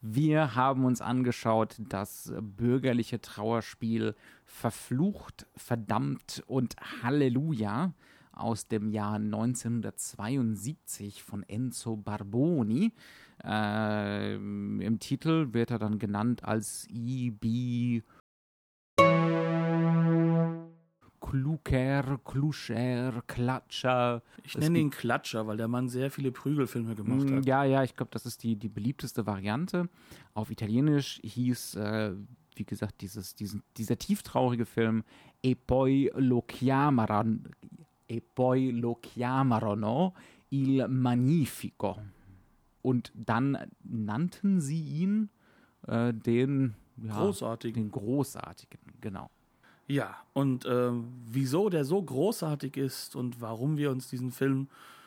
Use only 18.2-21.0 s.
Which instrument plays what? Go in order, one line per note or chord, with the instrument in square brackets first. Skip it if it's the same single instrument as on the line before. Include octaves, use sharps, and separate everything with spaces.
[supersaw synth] E3 [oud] C#5